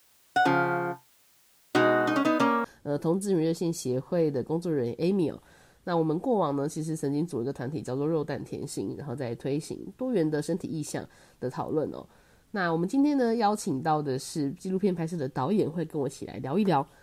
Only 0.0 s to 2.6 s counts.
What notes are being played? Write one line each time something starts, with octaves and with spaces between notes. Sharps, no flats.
F#5
C#3 F3
B2 G#3 D#4 F#4
D#4
C#4
B3 D#4
A#3 C#4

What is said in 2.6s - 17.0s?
呃同志女热线协会的工作人员 Amy。那我们过往呢，其实曾经组一个团体叫做肉蛋甜心，然后再推行多元的身体意向的讨论哦。那我们今天呢邀请到的是纪录片拍摄的导演，会跟我一起来聊一聊，